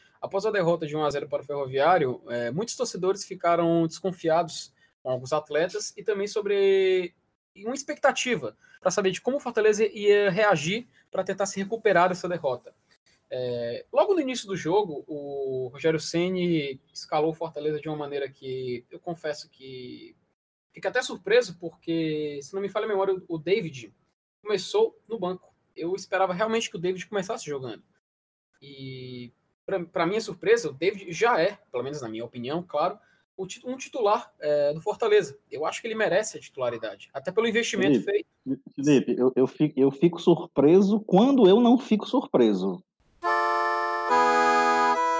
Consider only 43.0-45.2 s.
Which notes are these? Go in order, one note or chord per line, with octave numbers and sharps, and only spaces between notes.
F4 A4 D5
B3 E4 G#4 B4
E4 B4 E5